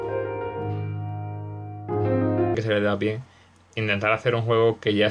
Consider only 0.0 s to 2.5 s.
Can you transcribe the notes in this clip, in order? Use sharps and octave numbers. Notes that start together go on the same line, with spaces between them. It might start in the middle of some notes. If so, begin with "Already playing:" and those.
Already playing: G#2 F4 G4 A#4
C5
A#4
A#4
G#2 D#3
G#2 F3 G#4
C4
D#4
F4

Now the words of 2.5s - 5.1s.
que se les da bien. Intentar hacer un juego que ya